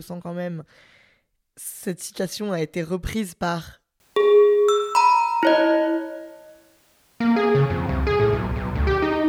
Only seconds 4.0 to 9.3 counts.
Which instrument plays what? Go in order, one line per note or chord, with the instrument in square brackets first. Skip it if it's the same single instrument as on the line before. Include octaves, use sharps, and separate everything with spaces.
[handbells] G#4
E6
A#5 B5
E4 C#5 D#5
[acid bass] A#3
G#4
C#3
F2
C2
G#4
A2
B1
B1
D2
G4
D#4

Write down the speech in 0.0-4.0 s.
sang quand même cette situation a été reprise par